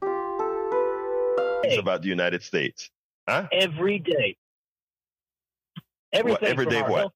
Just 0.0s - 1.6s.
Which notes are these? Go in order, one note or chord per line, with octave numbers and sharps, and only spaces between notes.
F4 G4
A4
B4
F5